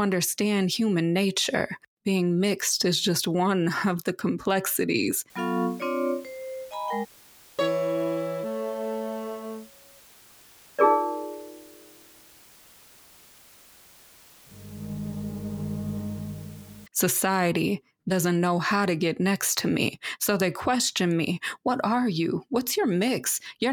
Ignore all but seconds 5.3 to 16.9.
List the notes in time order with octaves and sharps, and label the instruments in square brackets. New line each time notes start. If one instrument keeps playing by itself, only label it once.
[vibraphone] F#3 B3 F4 A4 F5 C#6
C4 D4 F4 C#5 D5
C5
D#5 G#5 A#5 B5
G#3 A#4 G5
[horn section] E3 E4 [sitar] C#5
[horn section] A3
[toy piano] D#4 F4 G#4 A#4 D5
[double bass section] G1 D#3 G#3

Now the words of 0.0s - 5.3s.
understand human nature. Being mixed is just one of the complexities.